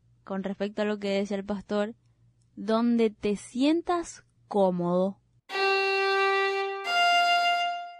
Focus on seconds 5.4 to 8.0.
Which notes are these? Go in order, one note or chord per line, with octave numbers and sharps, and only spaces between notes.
G4
F5